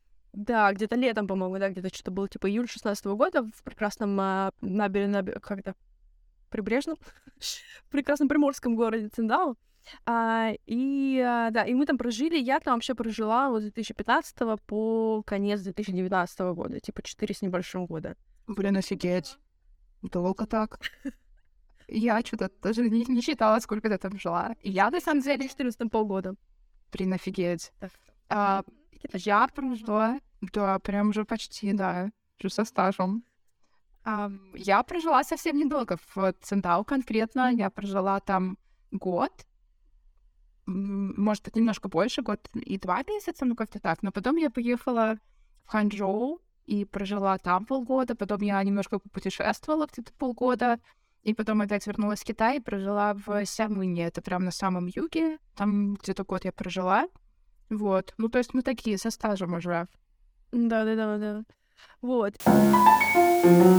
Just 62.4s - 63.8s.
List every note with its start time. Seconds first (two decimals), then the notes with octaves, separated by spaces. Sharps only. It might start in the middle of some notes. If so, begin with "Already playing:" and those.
62.46 C#2
62.73 B5
62.86 A5
63.01 C#7
63.15 F4
63.43 F3
63.60 F#3